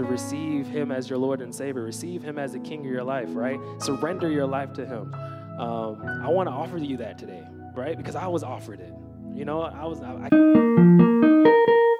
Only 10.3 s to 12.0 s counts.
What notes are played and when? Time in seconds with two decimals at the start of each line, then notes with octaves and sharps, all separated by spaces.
10.32 D#4
10.55 A#3
10.77 F3
10.99 A#3
11.22 D#4
11.45 A#4
11.68 A#4